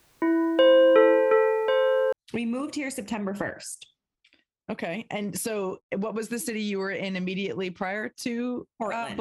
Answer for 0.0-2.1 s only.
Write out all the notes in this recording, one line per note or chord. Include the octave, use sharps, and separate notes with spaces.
E4
C5
A4
A4
C5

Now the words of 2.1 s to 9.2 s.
We moved here September 1st. Okay. And so what was the city you were in immediately prior to uh, Portland?